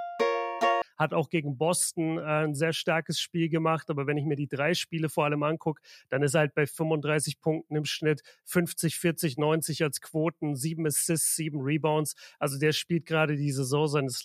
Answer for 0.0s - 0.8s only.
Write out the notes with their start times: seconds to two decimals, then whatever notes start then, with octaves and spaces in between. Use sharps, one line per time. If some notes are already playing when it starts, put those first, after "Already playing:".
Already playing: F5
0.19 F4 A#4 C#5
0.61 F4 A#4 C#5 F5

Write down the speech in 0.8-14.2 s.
hat auch gegen Boston äh, ein sehr starkes Spiel gemacht, aber wenn ich mir die drei Spiele vor allem angucke, dann ist er halt bei 35 Punkten im Schnitt, 50, 40, 90 als Quoten, sieben Assists, sieben Rebounds, also der spielt gerade die Saison seines